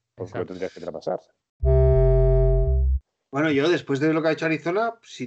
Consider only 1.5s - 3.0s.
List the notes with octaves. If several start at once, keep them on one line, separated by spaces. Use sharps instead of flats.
C2 C3
F#1
C2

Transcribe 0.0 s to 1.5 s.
Porque lo tendrías que traspasar.